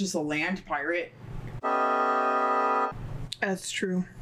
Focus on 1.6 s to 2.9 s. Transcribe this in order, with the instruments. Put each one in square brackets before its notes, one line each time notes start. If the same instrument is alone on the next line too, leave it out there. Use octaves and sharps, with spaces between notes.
[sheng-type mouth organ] B3 C#4 G4 A4 D#5 E5